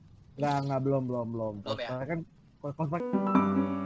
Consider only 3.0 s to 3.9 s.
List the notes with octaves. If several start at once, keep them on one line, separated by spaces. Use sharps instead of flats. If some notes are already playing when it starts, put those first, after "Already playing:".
Already playing: B3
G3
E6
G2 D6
C#4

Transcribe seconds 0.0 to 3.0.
nggak nggak belum belum belum. Belum ya? Kan kontraknya